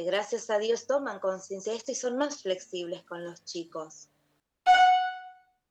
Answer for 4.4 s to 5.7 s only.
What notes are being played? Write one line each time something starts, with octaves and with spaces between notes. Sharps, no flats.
F#5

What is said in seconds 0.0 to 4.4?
gracias a Dios toman conciencia de esto y son más flexibles con los chicos.